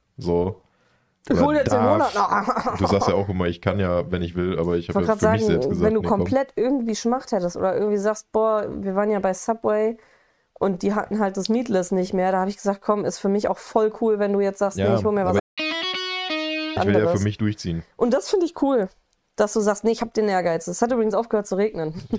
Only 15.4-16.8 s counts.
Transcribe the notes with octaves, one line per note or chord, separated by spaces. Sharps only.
D#4
E4
F#4
F#4
D#4